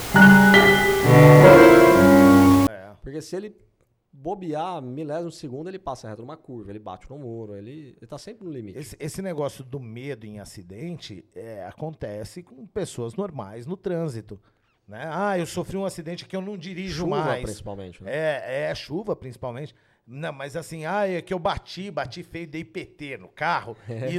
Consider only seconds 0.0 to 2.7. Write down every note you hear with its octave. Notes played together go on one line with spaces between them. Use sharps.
G3 G#4 A#5 F#6
G4 B6 G7
B2 D3
E4 F4 A#4 C5 C#5
G2 C#4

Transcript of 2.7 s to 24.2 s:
É. Porque se ele bobear milésimo de segundo, ele passa reto numa curva, ele bate no muro, ele, ele tá sempre no limite. Esse, esse negócio do medo em acidente é, acontece com pessoas normais no trânsito. Né? Ah, eu sofri um acidente que eu não dirijo Chuva, mais. principalmente, né? É, é, chuva principalmente. Não, mas assim, ah, é que eu bati, bati feio, dei PT no carro e